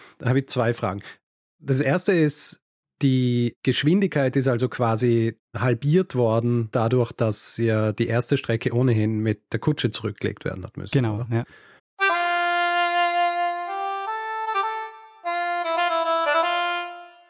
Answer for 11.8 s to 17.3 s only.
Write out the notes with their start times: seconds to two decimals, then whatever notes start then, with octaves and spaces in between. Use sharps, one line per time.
12.01 G4
12.10 F4
13.67 G4
14.07 A4
14.47 A4
14.54 G4
14.62 A4
15.26 F4
15.64 E4
15.77 F4
15.89 E4
16.05 E4
16.26 D4
16.34 E4
16.43 F4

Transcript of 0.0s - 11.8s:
habe ich zwei Fragen. Das erste ist, die Geschwindigkeit ist also quasi halbiert worden, dadurch, dass ja die erste Strecke ohnehin mit der Kutsche zurückgelegt werden hat müssen. Genau, ja.